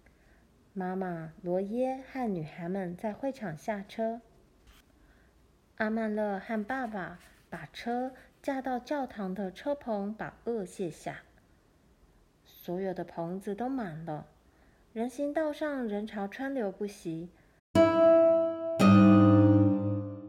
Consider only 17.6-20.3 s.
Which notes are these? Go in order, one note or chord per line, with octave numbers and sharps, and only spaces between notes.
E4
G#2 G3 D4 D#5